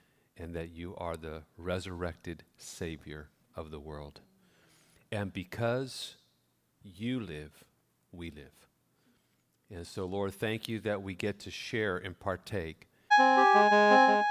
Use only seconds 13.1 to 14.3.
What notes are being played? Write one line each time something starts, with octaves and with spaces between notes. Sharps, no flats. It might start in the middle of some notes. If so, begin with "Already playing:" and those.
Already playing: G#5
C4
G4
G#3
G#3
C4
G#3